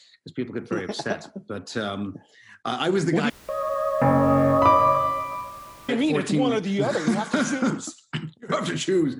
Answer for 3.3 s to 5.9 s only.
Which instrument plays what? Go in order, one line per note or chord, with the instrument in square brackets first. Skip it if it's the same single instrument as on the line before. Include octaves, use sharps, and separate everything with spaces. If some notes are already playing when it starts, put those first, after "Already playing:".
[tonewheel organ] C#5 D#5
[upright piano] F#1
B5 D6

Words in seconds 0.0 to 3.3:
because people get very upset. but um, uh, I was the what guy.